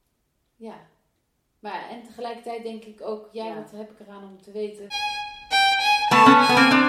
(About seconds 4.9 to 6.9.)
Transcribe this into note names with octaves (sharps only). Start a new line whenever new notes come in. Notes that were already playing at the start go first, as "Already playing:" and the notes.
Already playing: G#5
G5
G#5
A3 B3 A5
B3 C#4
G#5
B3
A#3 C4
C4 D4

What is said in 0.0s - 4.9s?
ja. Maar en tegelijkertijd denk ik ook, ja, ja. wat heb ik eraan om te weten?